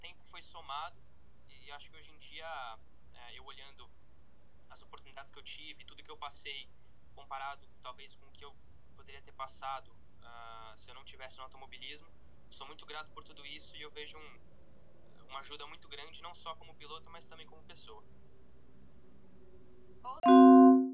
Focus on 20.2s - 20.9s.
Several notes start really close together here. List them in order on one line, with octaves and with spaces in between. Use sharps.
F5 C4 F#4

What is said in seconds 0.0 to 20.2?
tempo foi somado e acho que hoje em dia é, eu olhando as oportunidades que eu tive, tudo que eu passei comparado talvez com o que eu poderia ter passado uh, se eu não tivesse no automobilismo. Sou muito grato por tudo isso e eu vejo um, uma ajuda muito grande, não só como piloto, mas também como pessoa. Ou